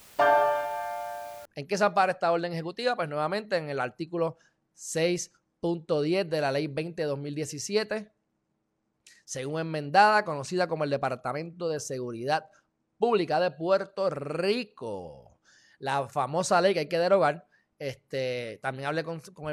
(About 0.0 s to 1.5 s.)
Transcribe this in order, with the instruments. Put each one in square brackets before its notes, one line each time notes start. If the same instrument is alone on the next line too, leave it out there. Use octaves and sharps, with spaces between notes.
[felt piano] D5 F5 A5 D6 G6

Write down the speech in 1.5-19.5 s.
¿En qué se ampara esta orden ejecutiva? Pues nuevamente en el artículo 6.10 de la ley 20 de 2017 según enmendada, conocida como el Departamento de Seguridad Pública de Puerto Rico. La famosa ley que hay que derogar. Este, también hablé con,